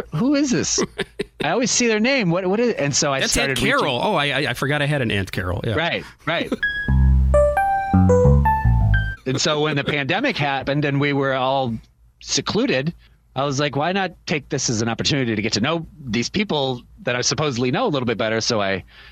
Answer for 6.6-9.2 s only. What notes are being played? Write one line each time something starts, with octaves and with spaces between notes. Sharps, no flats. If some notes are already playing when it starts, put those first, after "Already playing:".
G#6
C2
D5
G5
F#2
B4
C#2
A5
A#1
G#1
G6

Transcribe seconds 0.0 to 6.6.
Who is this? I always see their name. What? What is?" And so I That's started Aunt reaching- Carol. Oh, I, I I forgot I had an Aunt Carol. Yeah. Right, right.